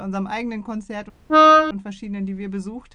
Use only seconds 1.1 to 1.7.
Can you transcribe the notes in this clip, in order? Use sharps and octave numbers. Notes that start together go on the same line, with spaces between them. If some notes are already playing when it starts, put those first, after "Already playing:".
D#4